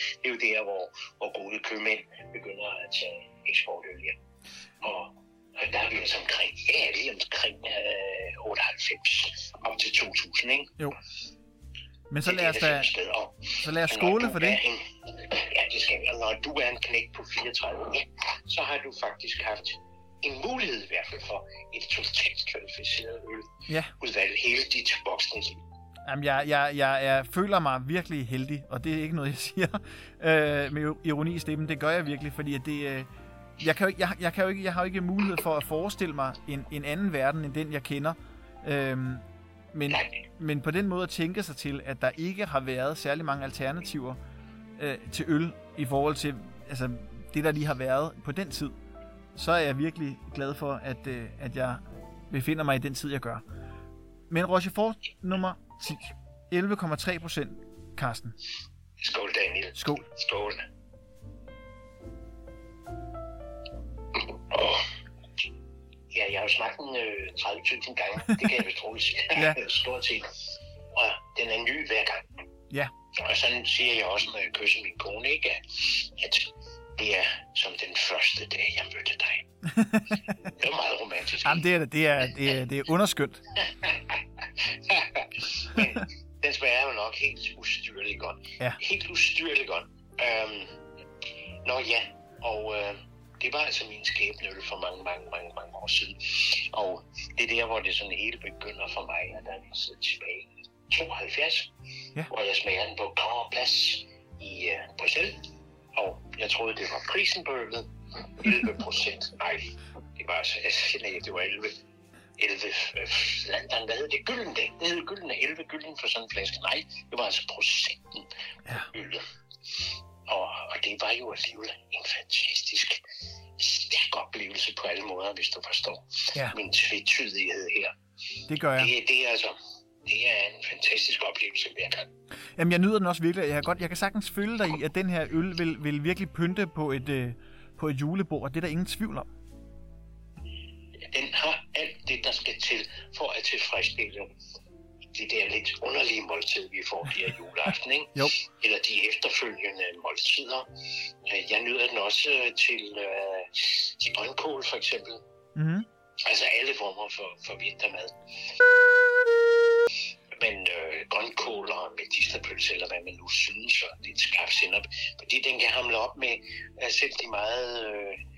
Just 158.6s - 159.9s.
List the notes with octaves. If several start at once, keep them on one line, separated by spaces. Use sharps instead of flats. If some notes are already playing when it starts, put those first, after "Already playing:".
Already playing: B4
A#4